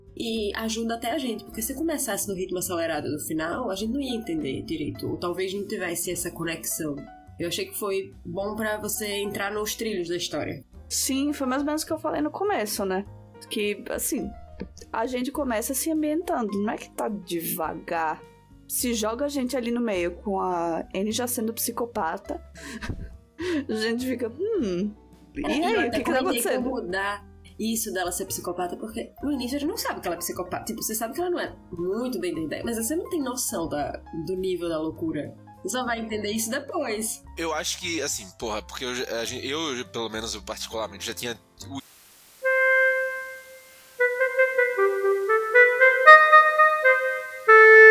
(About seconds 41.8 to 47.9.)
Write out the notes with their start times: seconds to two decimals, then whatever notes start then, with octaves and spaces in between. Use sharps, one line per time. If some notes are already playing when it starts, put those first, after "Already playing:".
42.45 C5
44.00 B4
44.20 C5
44.38 C5
44.58 B4
44.78 G4
45.04 G4
45.29 A4
45.55 B4
45.81 C5
46.07 D#5
46.32 D#5
46.58 D#5
46.84 C5
47.49 A4